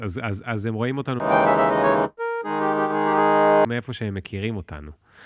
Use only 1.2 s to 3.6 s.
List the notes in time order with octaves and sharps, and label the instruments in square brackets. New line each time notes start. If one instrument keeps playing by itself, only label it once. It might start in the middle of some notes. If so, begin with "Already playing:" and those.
Already playing: [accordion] D#2 C#3 E3 G#3 D#4
G5
E5
E5
D#5
C#5
A#4
D#3 G#3 D#4 G#4
G4
G4
G#4
G4
G#4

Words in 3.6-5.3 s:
מאיפה שהם מכירים אותנו.